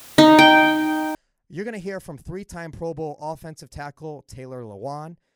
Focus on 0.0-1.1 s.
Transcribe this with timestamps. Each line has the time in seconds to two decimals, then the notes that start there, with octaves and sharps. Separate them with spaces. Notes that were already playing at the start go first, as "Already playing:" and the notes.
0.18 D#4
0.39 G5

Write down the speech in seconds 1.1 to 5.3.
You're going to hear from three time Pro Bowl offensive tackle Taylor Lewan,